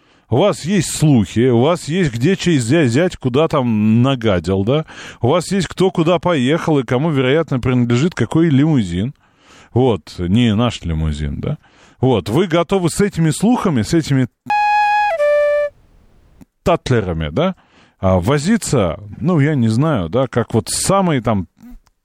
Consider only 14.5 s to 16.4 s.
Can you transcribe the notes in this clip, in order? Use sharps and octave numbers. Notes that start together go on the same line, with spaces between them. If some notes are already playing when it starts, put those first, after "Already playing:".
Already playing: G#5
E5
D5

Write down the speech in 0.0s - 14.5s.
У вас есть слухи, у вас есть где чей зять куда там нагадил, да? У вас есть кто куда поехал и кому, вероятно, принадлежит какой лимузин. Вот, не наш лимузин, да? Вот, вы готовы с этими слухами, с этими